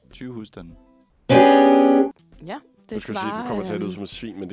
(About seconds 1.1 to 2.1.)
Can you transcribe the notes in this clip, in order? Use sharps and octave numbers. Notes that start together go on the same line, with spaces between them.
B3 C#4 D4 F4 G4 G#4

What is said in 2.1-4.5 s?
Ja, Det det skulle sige, du kommer til at lyde øhm, som et svin, men det